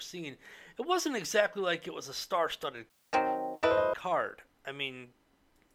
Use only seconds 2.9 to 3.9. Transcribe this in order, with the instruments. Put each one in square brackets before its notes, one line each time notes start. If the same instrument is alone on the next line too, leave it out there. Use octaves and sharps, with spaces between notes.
[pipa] D#3 F#3 C4
[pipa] A3 E4 B4 [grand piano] D#5
[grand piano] C5
D#5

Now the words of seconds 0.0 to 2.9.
seen, it wasn't exactly like it was a star-studded